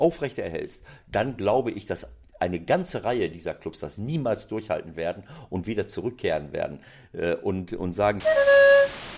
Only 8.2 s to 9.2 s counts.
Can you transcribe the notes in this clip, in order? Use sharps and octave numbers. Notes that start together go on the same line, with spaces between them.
D#5
C#5
C#5